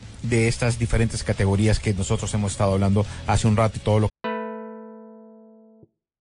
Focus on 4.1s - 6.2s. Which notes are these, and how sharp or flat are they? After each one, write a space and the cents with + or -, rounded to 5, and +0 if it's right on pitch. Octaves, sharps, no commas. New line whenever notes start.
A3 +0 B4 +0